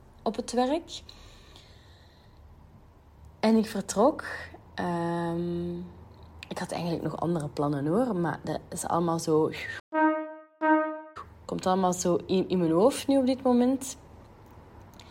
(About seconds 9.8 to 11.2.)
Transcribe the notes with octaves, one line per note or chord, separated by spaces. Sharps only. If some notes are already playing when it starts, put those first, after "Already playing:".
D#4
D#4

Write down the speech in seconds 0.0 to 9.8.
op het werk. En ik vertrok. Um, ik had eigenlijk nog andere plannen hoor, maar dat is allemaal zo,